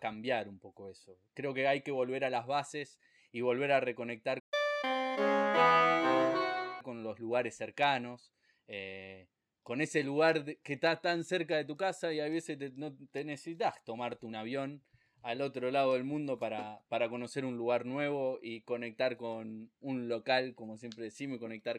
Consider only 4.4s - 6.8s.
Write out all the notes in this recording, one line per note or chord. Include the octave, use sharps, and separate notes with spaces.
D5
C4
G#3 C#4
E3 B3 E4
C3 D#3 C4
F#4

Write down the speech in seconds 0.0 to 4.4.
cambiar un poco eso. Creo que hay que volver a las bases y volver a reconectar